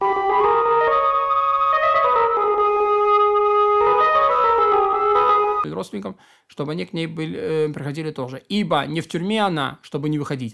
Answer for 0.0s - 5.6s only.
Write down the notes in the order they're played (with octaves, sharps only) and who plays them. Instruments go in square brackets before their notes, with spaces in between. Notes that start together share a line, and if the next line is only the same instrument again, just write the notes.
[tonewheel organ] G4 [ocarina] B5
[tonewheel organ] G4
G#4
[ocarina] C#6
[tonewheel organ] A#4 [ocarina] D#6
[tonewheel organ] A#4
D#5
C#5
D#5
E5
C#5
B4
[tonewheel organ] A#4 [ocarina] E6
[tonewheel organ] G#4 [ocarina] D#6
[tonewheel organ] G#4
[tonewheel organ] G#4 [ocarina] D#6
[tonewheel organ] G#4
[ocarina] D#6
[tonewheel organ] A#4
B4
D#5
C#5
[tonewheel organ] B4 [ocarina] E6
[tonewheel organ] A#4
G#4
[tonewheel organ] G4 [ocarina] D#6
[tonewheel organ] G#4 [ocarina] E6
[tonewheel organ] B4 [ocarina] D#6
[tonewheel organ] G#4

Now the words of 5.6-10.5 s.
или родственникам, чтобы они к ней были, э, приходили тоже. Ибо не в тюрьме она, чтобы не выходить.